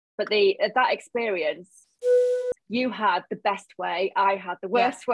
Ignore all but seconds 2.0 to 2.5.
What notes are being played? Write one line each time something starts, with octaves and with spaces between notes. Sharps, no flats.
B4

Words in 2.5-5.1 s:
you had the best way i had the worst yeah.